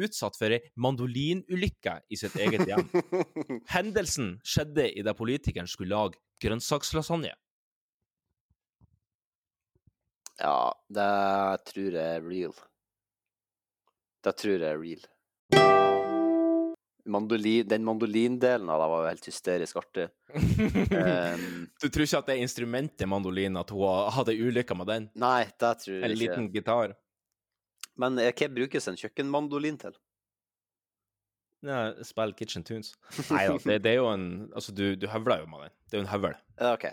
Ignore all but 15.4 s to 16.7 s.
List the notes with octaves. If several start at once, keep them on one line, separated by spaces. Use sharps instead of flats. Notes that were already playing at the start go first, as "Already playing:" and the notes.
G2 G4 E5
E4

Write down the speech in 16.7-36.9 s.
Mandolin, den mandolindelen av det var jo helt hysterisk artig. um, Du tror ikke at det er instrumentet mandolin, at hun hadde ulykka med den? nei, det tror jeg En ikke. liten gitar? Men eh, hva brukes en kjøkkenmandolin til? Ja, Spill Kitchen Tunes. Nei da, det, det er jo en Altså, du, du høvler jo med den. Det er jo en høvel. OK,